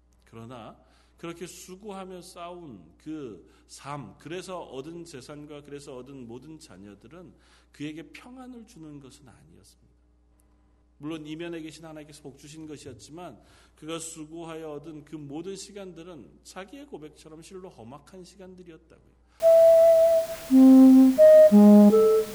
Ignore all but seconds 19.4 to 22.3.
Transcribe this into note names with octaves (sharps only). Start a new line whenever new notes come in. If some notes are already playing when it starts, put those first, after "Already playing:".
E5
C4
D#5
G#3
A4